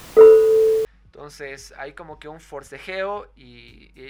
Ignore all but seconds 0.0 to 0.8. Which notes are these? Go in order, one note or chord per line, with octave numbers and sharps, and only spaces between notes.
A4 C5 B5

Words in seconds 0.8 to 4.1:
Entonces hay como que un forcejeo y,